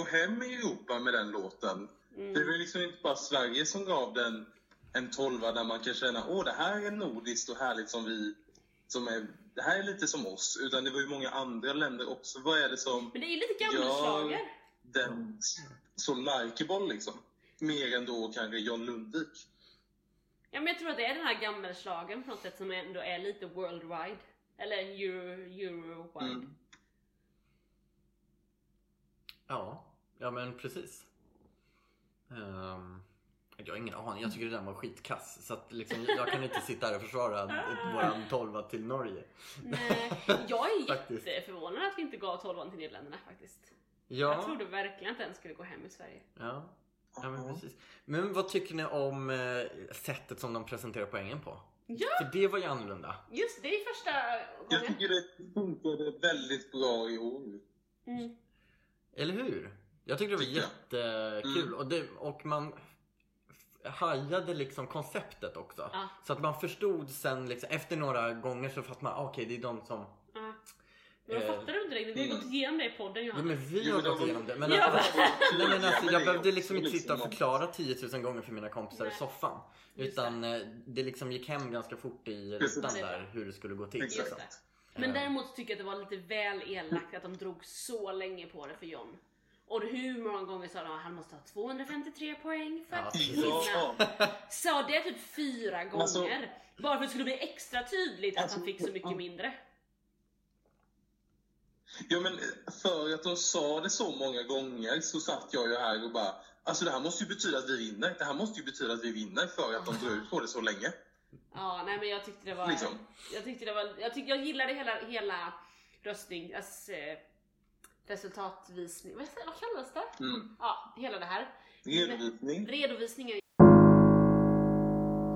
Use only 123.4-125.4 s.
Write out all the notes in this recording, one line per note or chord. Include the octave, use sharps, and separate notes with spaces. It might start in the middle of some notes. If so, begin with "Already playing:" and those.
G#1 F4